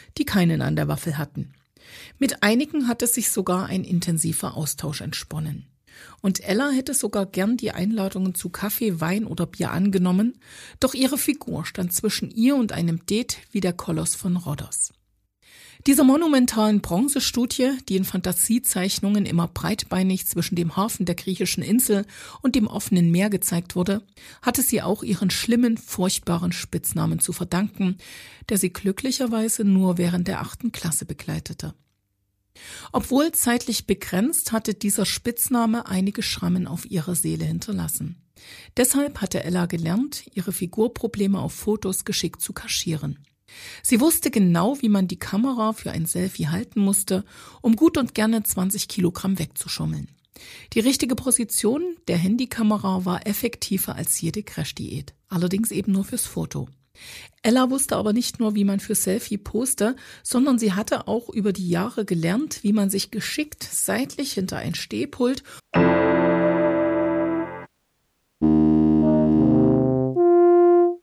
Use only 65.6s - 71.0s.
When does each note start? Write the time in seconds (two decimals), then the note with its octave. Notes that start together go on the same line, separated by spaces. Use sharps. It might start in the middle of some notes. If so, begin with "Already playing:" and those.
65.74 F1 F2 E4 D5 E7
68.42 D#2
69.03 D#4
69.36 C3
70.17 F4